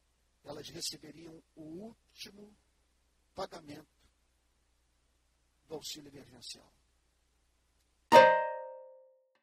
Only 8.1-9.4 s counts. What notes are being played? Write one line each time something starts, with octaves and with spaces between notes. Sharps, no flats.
C5 D5 D#5 A#5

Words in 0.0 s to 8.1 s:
elas receberiam o último pagamento do auxílio emergencial,